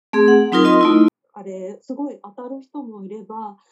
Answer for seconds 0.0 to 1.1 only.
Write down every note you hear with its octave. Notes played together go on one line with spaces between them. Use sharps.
A3 C4 G#4
F#5
F#3 C4 D#4 F4 A#4 D#6
F4 D#5 C6
A3 D#4 E4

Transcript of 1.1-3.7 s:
あれすごい当たる人もいれば